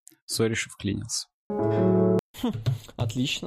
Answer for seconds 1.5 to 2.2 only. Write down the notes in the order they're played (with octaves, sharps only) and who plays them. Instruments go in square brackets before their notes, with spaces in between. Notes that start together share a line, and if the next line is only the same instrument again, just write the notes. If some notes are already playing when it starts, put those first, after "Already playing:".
Already playing: [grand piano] G#3 C#5
A2
F#3
A3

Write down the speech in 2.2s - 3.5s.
Хм, отлично.